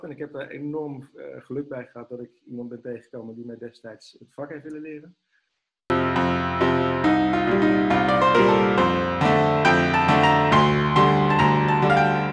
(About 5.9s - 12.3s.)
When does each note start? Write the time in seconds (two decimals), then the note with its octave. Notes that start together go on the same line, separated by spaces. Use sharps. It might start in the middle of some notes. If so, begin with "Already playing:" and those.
Already playing: F2 C3 F3 F4
6.16 F2
6.61 C3 F3
7.04 C2 D#4
7.33 F4
7.47 A#2 G3
7.62 D#4
7.90 C2 F4
8.08 D5
8.21 C5
8.35 A#2 G3 A#4
8.48 A4
8.77 F2 C5
9.21 D3 A3
9.65 F2 G5
9.94 A5
10.08 D3 A3
10.23 A#5
10.52 D2 C6
10.96 D3 G3 C6
11.30 A5
11.39 D2 A#5
11.68 A5
11.82 D3 G3
11.90 F5
11.97 G5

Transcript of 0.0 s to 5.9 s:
En ik heb daar enorm uh, geluk bij gehad dat ik iemand ben tegengekomen die mij destijds het vak heeft willen leren.